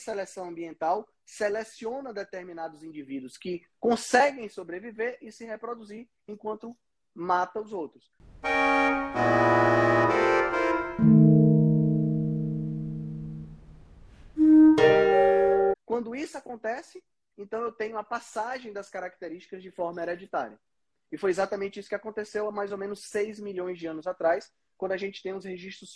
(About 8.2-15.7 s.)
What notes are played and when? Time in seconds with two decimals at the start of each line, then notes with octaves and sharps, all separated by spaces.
8.44 C#4 A#4 D#5 G5 C#6
9.15 A#2 G#3 B3 E4 F#4 D#5
10.09 F4 G4 A4 A#4 C5 D5
10.52 E4 F4 A#4 C5
10.99 D#3 A3
14.37 D#4
14.78 G3 A#4 D#5
15.11 C#5